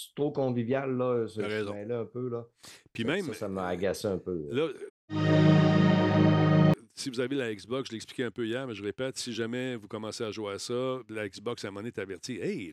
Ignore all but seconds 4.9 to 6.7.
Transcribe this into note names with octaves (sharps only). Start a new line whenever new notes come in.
G#2 D#3 F#3 D#4 D#5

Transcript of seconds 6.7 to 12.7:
si vous avez la Xbox, je l'ai expliqué un peu hier, mais je répète, si jamais vous commencez à jouer à ça, la Xbox à un moment donné t'avertit Hey,